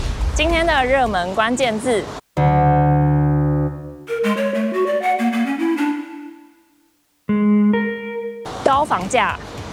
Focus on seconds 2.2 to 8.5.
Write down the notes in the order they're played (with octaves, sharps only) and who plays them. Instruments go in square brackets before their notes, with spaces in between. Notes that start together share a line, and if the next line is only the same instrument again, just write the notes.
[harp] D2
[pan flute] A#4
G#3
C#5
A3
F#4
D5
F#5
A#3
A#3
C#4
E4
D4
[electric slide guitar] G#3
A#4